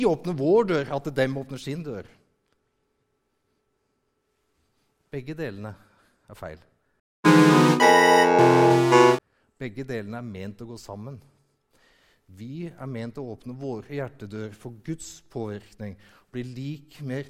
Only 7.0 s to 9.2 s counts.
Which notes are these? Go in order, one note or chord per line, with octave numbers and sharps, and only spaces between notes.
D3 E3 F3 G#3 D#4
B3 F#4 D#6
F2 A#4 D#5 G#5 B5 A#6 B6
C3 F4
C3
B2